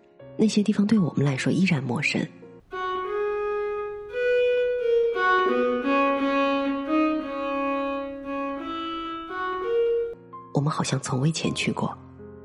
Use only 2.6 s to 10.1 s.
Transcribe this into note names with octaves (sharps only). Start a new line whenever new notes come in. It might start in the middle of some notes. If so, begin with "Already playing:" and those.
F#4
G#4
B4
A#4
F#4
B3
C#4
C#4
D#4
C#4
C#4
E4
F#4
A#4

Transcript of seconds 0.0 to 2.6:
那些地方对我们来说依然陌生，